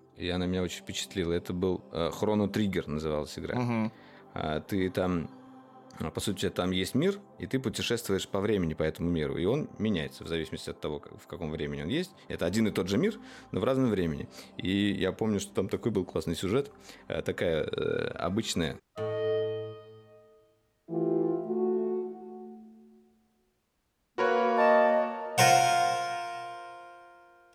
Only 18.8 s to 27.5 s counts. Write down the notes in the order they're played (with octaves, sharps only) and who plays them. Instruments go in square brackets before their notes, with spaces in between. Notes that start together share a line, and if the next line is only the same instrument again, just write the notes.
[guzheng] A2 [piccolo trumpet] D#5
[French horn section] E3 A3 E4 F4 G4
A3 F#4
[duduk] A#3 [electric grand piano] F#4 A#4 C#5 [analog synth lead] B4
[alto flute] D#5 [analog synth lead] A5
[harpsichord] F4 A#4 C5 F#5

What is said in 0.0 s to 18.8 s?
и она меня очень впечатлила, это был э, Chrono Trigger называлась игра. А, ты там, по сути, там есть мир, и ты путешествуешь по времени по этому миру, и он меняется в зависимости от того, в каком времени он есть. Это один и тот же мир, но в разном времени. И я помню, что там такой был классный сюжет, э, такая э, обычная